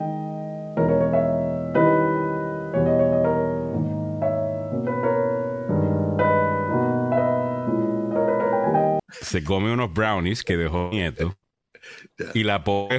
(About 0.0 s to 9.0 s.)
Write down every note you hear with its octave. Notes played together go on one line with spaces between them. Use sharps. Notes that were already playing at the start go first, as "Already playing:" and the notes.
Already playing: D#3 G#3 D#4 D#5 G5
E2 B2 G#3 D#4 A#4 C#5
A#4 C#5
A#4 C#5
C#5 E5
D#3 G3 C#4 E4 B4 D#5
E2 B2 G3 C#5
D#5
C#5
D#5
A#4 C#5
G#2 D#3 A#3 D#4
C#5 E5
B2 A#3 C#4
B4
A#4 C#5
G2 D#3 G#3
B4 D#5
B2 A#3 D#4
E5
B4 D#5
A#2 G#3 C#4 E4
D#5
A#4 C#5
B4
A#4 C#5
G5
D#3 G3 A#3 G#5
D#5 G5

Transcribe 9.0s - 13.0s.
se come unos brownies que dejó nieto y la pobre